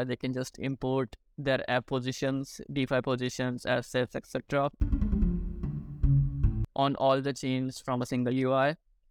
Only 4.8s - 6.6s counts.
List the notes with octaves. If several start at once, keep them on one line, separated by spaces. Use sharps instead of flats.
D4
C#4
A3
G3
F3
D3
C#3
A2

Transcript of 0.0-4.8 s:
They can just import their app positions, DeFi positions, assets, etc.